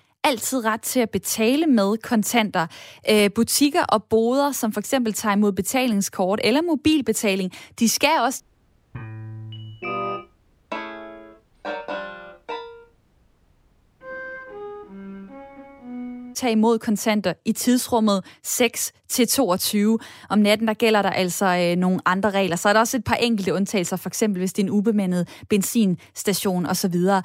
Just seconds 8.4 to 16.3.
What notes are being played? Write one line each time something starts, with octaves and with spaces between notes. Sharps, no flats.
A2
F#7
B2 G3 F4 D#6 D7 E7
A3 C#4 E4 G#4
F#3 D4 A#4 D5 G5
F3 G3 D4
A#4 A5 B5
C5
G#4
G3
C#4
B3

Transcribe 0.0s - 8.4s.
altid ret til at betale med kontanter. Øh, butikker og boder, som for eksempel tager imod betalingskort eller mobilbetaling, de skal også